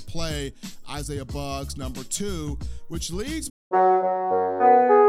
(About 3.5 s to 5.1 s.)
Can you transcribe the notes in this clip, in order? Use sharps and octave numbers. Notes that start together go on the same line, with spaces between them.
F#3
F#3
F#2
B3
G#4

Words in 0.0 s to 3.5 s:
play. Isaiah Buggs, number two, which leads